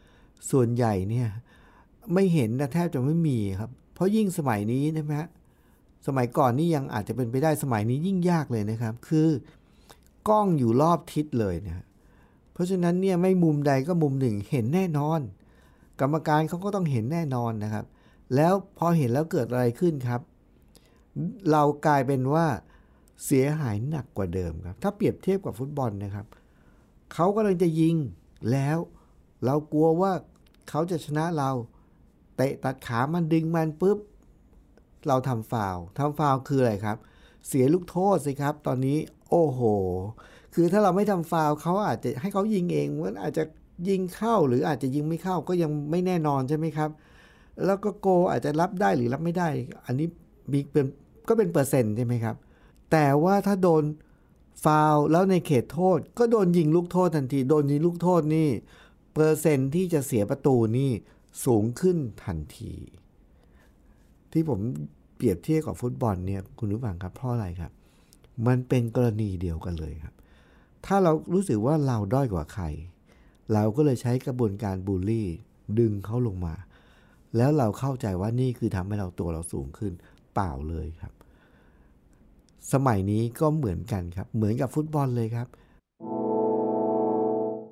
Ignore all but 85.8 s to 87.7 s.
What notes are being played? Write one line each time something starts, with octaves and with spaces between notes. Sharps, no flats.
G#2 B2 E3 A3